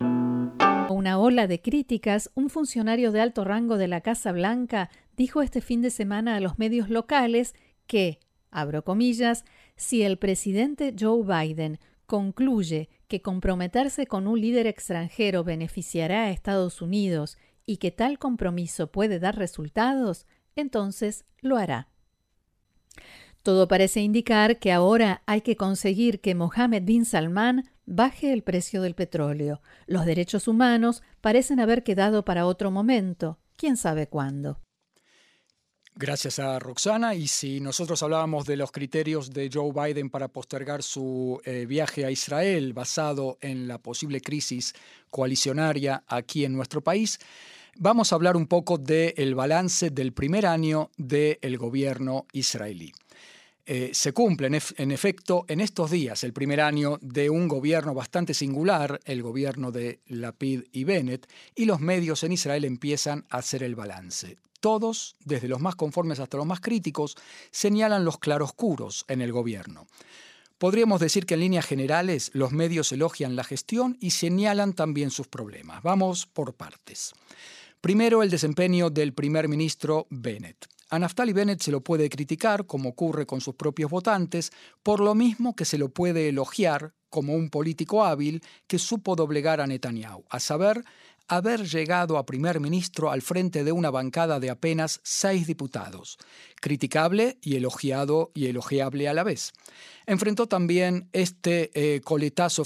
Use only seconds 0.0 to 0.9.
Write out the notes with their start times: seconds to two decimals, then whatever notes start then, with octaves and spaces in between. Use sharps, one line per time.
0.01 B2 E4
0.60 G3 C#4 F#4 G4 A4